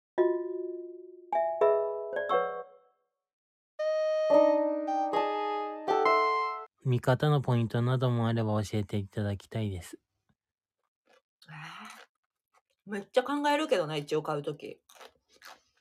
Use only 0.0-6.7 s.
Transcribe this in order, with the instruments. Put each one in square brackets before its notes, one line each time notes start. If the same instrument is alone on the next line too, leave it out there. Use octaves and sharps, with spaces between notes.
[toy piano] F4 F#4 D#5
E5 G#5
G#4 B4 D#5 E5 B5 E6
C5 D5
B4 C#5 F#5 C#6 E6
[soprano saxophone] D#5
[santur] D4 D#4
[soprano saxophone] G5
[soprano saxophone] G#4 [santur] D#5 A5
[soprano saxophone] G4 [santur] A4 F#5
[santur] E5 [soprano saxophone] C6